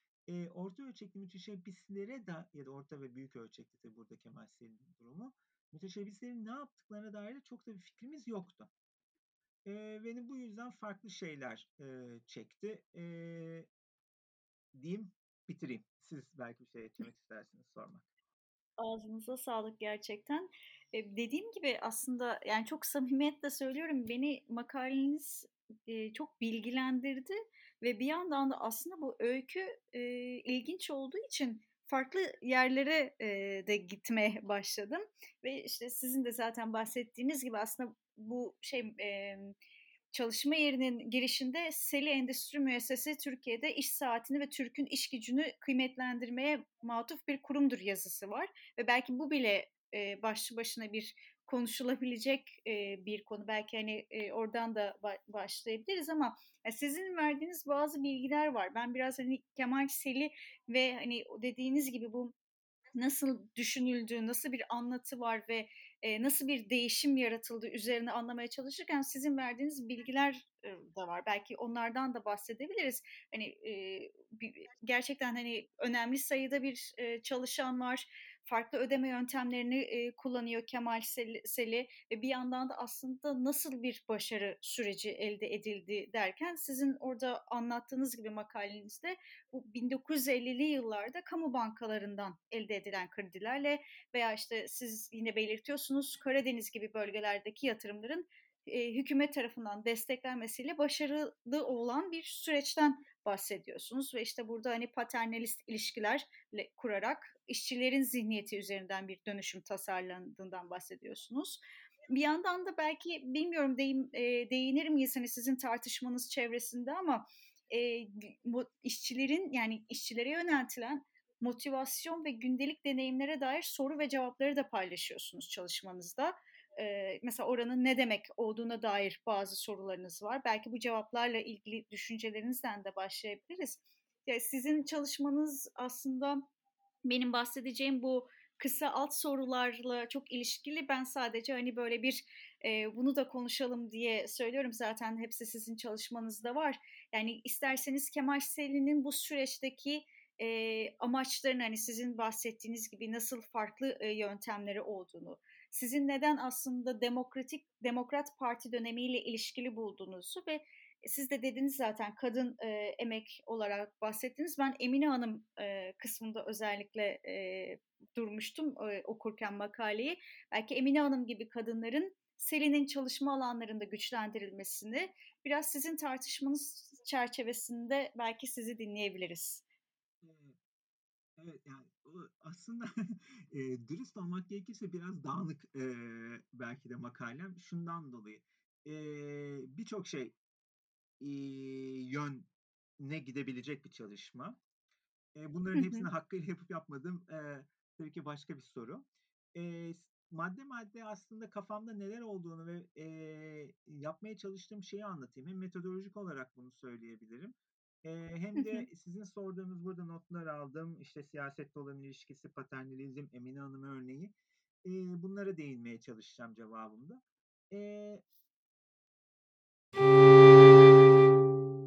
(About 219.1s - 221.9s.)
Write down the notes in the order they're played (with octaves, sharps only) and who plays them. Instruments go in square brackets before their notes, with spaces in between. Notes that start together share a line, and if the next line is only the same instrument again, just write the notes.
[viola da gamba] C#3 G4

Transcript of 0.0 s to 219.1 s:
E, orta ölçekli müteşebbislere da ya da orta ve büyük ölçekli tabi burada Kemal Selin durumu müteşebbislerin ne yaptıklarına dair de çok da bir fikrimiz yoktu. E, beni bu yüzden farklı şeyler e, çekti. E, diyeyim bitireyim. Siz belki bir şey eklemek istersiniz sormak. Ağzınıza sağlık gerçekten. E, dediğim gibi aslında yani çok samimiyetle söylüyorum beni makaleniz e, çok bilgilendirdi ve bir yandan da aslında bu öykü e, ilginç olduğu için farklı yerlere e, de gitmeye başladım ve işte sizin de zaten bahsettiğiniz gibi aslında bu şey e, çalışma yerinin girişinde Seli Endüstri Müessesesi Türkiye'de iş saatini ve Türk'ün iş gücünü kıymetlendirmeye matuf bir kurumdur yazısı var. Ve belki bu bile e, başlı başına bir konuşulabilecek e, bir konu. Belki hani e, oradan da ba- başlayabiliriz ama yani sizin verdiğiniz bazı bilgiler var. Ben biraz hani Kemal Seli ve hani dediğiniz gibi bu nasıl düşünüldüğü, nasıl bir anlatı var ve e, nasıl bir değişim yaratıldığı üzerine anlamaya çalışırken sizin verdiğiniz bilgiler e, da var. Belki onlardan da bahsedebiliriz. Hani e, bir, gerçekten hani önemli sayıda bir e, çalışan var farklı ödeme yöntemlerini e, kullanıyor Kemal Seli ve bir yandan da aslında nasıl bir başarı süreci elde edildi derken sizin orada anlattığınız gibi makalenizde bu 1950'li yıllarda kamu bankalarından elde edilen kredilerle veya işte siz yine belirtiyorsunuz Karadeniz gibi bölgelerdeki yatırımların e, hükümet tarafından desteklenmesiyle başarılı olan bir süreçten bahsediyorsunuz ve işte burada hani paternalist ilişkiler kurarak işçilerin zihniyeti üzerinden bir dönüşüm tasarlandığından bahsediyorsunuz. Bir yandan da belki bilmiyorum deyim, e, değinir miyiz hani sizin tartışmanız çevresinde ama e, işçilerin yani işçilere yöneltilen motivasyon ve gündelik deneyimlere dair soru ve cevapları da paylaşıyorsunuz çalışmanızda mesela oranın ne demek olduğuna dair bazı sorularınız var. Belki bu cevaplarla ilgili düşüncelerinizden de başlayabiliriz. Yani sizin çalışmanız aslında benim bahsedeceğim bu kısa alt sorularla çok ilişkili. Ben sadece hani böyle bir e, bunu da konuşalım diye söylüyorum. Zaten hepsi sizin çalışmanızda var. Yani isterseniz Kemal Selin'in bu süreçteki e, amaçlarını hani sizin bahsettiğiniz gibi nasıl farklı e, yöntemleri olduğunu, sizin neden aslında demokratik Demokrat Parti dönemiyle ilişkili bulduğunuzu ve siz de dediniz zaten kadın e, emek olarak bahsettiniz. Ben Emine Hanım e, kısmında özellikle e, durmuştum e, okurken makaleyi. Belki Emine Hanım gibi kadınların Selin'in çalışma alanlarında güçlendirilmesini biraz sizin tartışmanız çerçevesinde belki sizi dinleyebiliriz. Evet, evet, yani, aslında, eee, dürüst olmak gerekirse biraz dağınık, eee, belki de makalem şundan dolayı. Eee, birçok şey, iii, yöne gidebilecek bir çalışma. Hı bunların hepsini hakkıyla yapıp yapmadığım, eee, tabii ki başka bir soru. S madde madde aslında kafamda neler olduğunu ve, eee, yapmaya çalıştığım şeyi anlatayım. Hem metodolojik olarak bunu söyleyebilirim, hem de sizin sorduğunuz, burada notlar aldım, işte, siyasetle olan ilişkisi, paternalizm, Emine Hanım örneği, bunlara değinmeye çalışacağım cevabımda.